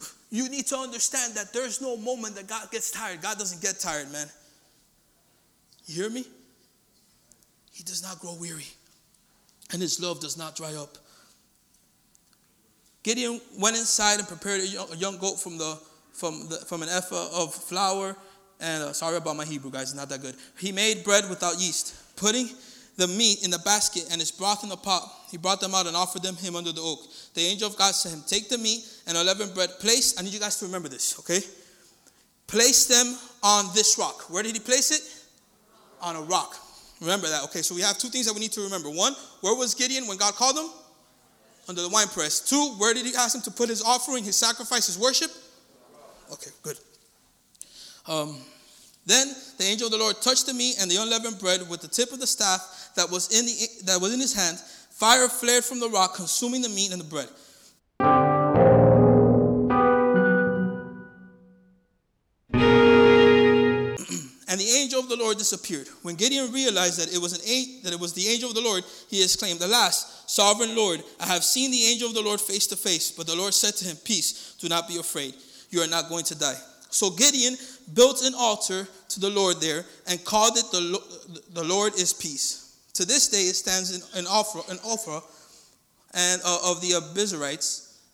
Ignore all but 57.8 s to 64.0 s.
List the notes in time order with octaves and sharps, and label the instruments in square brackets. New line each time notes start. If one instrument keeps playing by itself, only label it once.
[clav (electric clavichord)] D3 G4 [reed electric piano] C4
[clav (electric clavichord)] A#1 D#2 [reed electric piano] C5
[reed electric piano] B3 G#4
[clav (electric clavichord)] B3 G4 B4
[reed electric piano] F#3 F#6
[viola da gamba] F#2 G#4 A#4 [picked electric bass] B2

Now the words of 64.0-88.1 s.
and the angel of the Lord disappeared. When Gideon realized that it was an that it was the angel of the Lord, he exclaimed, "Alas, sovereign Lord, I have seen the angel of the Lord face to face." But the Lord said to him, "Peace, do not be afraid. You are not going to die." So Gideon built an altar to the Lord there and called it the, the Lord is peace. To this day, it stands in, in Ophrah, in Ophrah and uh, of the Abiezrites.